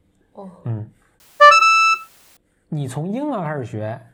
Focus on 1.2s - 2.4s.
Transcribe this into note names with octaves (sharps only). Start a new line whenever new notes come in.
D5
E6
E6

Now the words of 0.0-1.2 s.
哦，嗯，